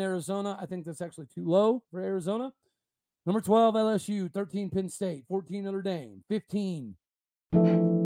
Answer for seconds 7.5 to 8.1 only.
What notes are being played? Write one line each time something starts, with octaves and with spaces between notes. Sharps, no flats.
E3 F3 A3 D4 A4 E5